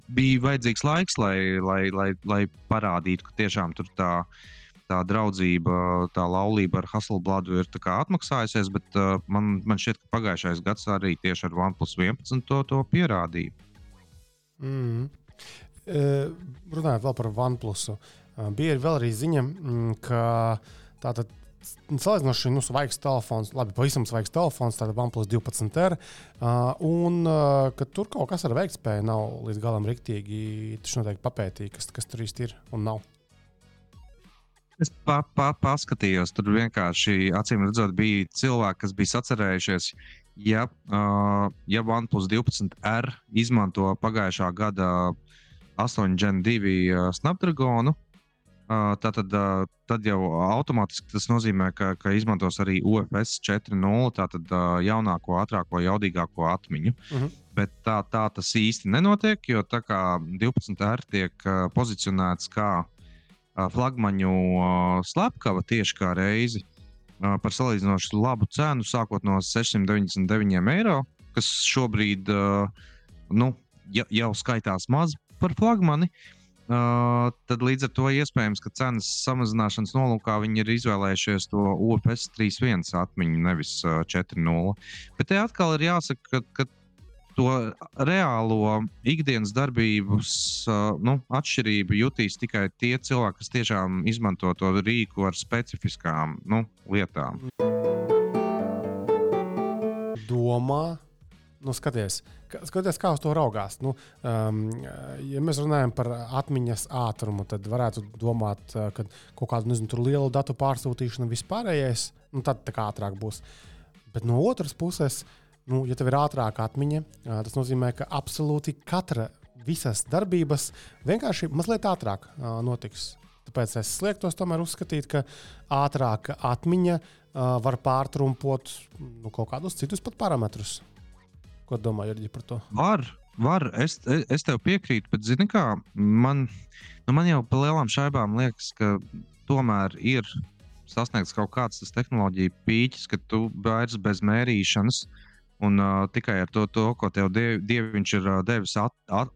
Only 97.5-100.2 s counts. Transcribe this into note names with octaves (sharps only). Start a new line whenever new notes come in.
A2 B4
F#3 B4
F#3 A4
A3 G4
G2
G2
G2 A4
F#3 G4
A3 G4
A3